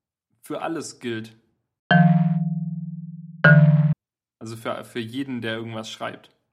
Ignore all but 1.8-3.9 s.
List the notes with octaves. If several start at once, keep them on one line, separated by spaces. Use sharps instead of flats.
D#3 F3
D3 E3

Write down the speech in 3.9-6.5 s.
Also für für jeden, der irgendwas schreibt.